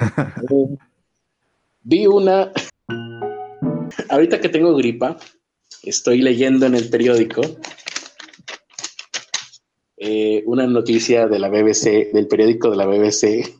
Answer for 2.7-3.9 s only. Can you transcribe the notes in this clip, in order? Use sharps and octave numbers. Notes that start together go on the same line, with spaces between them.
A#2 F4 F#6 F7
G#4 F#5
D3 E3 A#3 B3 D4 A4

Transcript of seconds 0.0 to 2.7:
Eh, vi una,